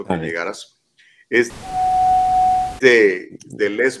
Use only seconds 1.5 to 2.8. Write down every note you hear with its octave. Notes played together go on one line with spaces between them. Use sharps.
F#5